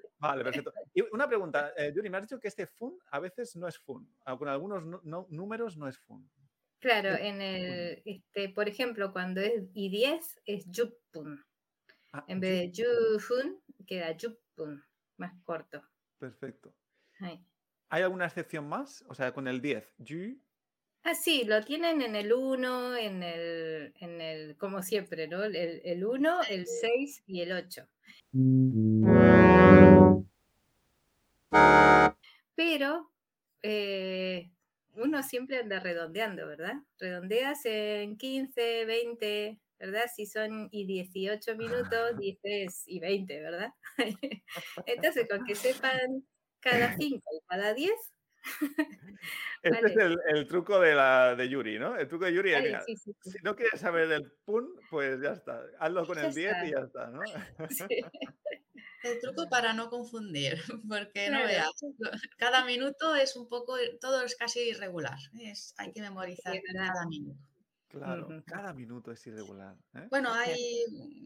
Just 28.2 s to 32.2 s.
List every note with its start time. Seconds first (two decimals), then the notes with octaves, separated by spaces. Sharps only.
28.34 C3
28.73 A2
29.06 E2 F#3
29.64 G2
31.54 D2 F#3 D#4 G#4 A#4 F#5